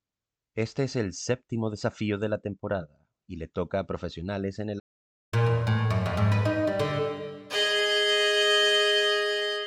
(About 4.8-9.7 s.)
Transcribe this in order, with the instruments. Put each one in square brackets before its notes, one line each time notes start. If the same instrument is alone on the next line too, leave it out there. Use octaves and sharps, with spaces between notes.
[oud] A#2
E2
A2
F#2
F2
G#2
B4
D#4
G3
D3
[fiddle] G#4 D#5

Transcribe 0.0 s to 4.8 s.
Este es el séptimo desafío de la temporada y le toca a profesionales en el